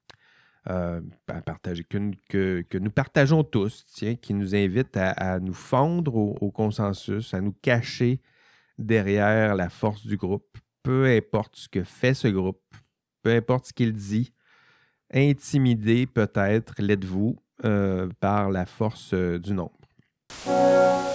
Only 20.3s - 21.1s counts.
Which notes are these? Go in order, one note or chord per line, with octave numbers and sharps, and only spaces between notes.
B2 F#3 C#4 F#4